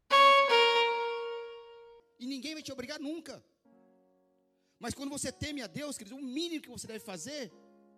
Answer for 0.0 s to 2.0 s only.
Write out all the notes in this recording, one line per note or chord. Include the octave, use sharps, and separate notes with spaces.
C#5
A#4